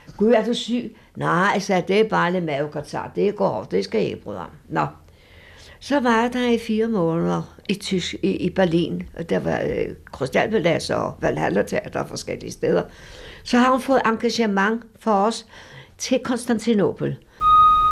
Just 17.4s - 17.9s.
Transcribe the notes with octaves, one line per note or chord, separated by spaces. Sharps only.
D#6